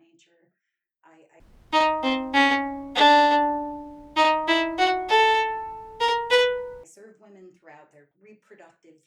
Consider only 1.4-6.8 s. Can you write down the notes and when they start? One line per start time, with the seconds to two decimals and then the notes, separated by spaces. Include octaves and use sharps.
1.73 D#4
2.03 C4
2.34 C#4
2.95 D4
4.17 D#4
4.48 E4
4.78 F#4
5.09 A4
6.00 A#4
6.30 B4